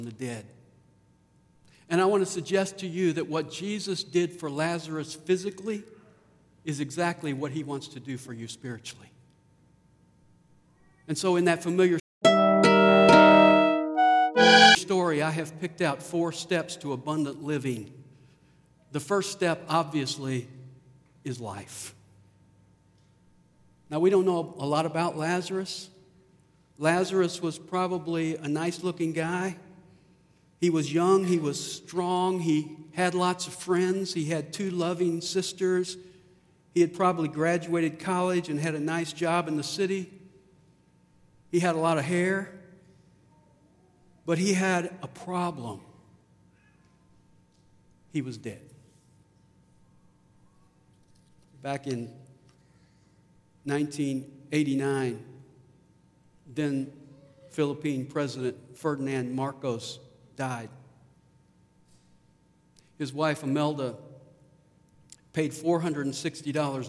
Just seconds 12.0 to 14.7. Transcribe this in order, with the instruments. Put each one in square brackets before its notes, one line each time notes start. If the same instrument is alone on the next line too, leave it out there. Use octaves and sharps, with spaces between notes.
[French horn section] D#3 G3 [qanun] E5
[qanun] A#4 B5 [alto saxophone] E5
[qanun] D#4 A#4
[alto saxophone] F#5
[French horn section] F3 A3 [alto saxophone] B4 [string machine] G5 F#6 G#6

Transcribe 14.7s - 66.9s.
story, I have picked out four steps to abundant living. The first step, obviously, is life. Now, we don't know a lot about Lazarus. Lazarus was probably a nice looking guy. He was young, he was strong, he had lots of friends, he had two loving sisters. He had probably graduated college and had a nice job in the city. He had a lot of hair, but he had a problem. He was dead. Back in 1989, then Philippine President Ferdinand Marcos died. His wife, Imelda, paid $460